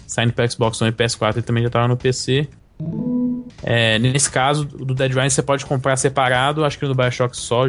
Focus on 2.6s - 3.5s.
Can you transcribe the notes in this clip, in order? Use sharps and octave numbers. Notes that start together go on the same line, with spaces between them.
D#3
E3
A3
B3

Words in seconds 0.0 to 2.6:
Saindo para Xbox One e PS4 e também já estava no PC.